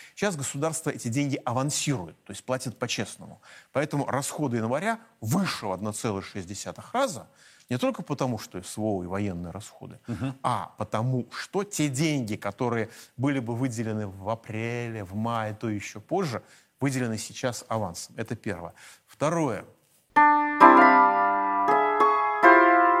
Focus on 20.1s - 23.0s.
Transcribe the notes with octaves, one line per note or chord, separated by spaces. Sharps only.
D4
G3 C4 D4 E4
F5 B5
G#4 E5
G#4 C#6
E4 F4 G4 C5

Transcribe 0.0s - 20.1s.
Сейчас государство эти деньги авансирует, то есть платит по-честному. Поэтому расходы января выше в 1,6 раза, не только потому, что СВО и военные расходы, угу. а потому, что те деньги, которые были бы выделены в апреле, в мае, то еще позже, выделены сейчас авансом. Это первое. Второе.